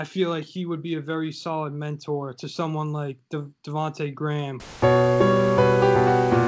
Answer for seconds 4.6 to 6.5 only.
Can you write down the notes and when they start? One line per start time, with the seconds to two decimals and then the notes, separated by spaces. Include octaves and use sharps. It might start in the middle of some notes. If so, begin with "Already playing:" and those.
4.82 B2 C#5
5.20 G3 C#5
5.57 B2 B4
5.82 G4
5.95 B2
6.07 F#4
6.32 A#2 F#4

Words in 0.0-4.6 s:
feel like he would be a very solid mentor to someone like De- Devonte Graham,